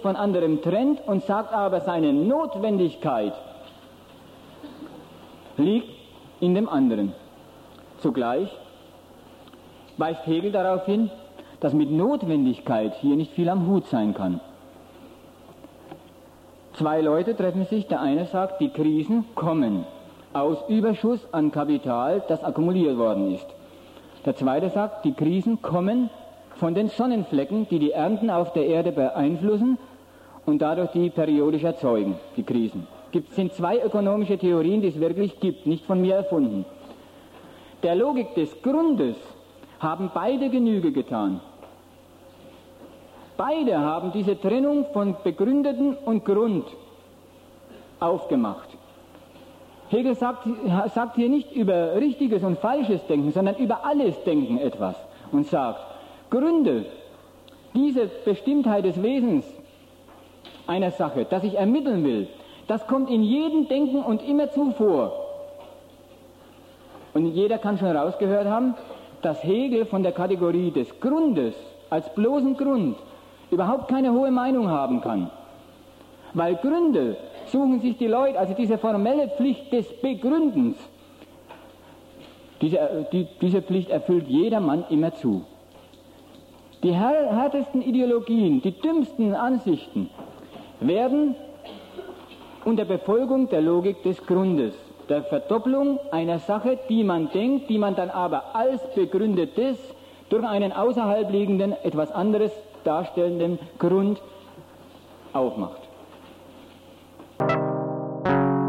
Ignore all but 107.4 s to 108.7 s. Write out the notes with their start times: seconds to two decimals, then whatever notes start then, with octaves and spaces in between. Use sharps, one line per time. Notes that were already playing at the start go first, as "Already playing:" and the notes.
Already playing: C3 D#3 G3
107.49 E5
108.25 C#3 F#3